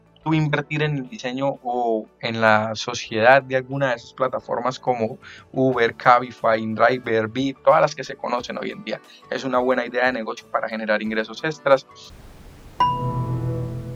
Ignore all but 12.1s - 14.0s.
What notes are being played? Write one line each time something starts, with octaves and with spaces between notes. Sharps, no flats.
F1 B2 E3 B5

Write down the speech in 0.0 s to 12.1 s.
invertir en el diseño o en la sociedad de alguna de esas plataformas como Uber, Cabify, Driver, Bit, todas las que se conocen hoy en día. Es una buena idea de negocio para generar ingresos extras.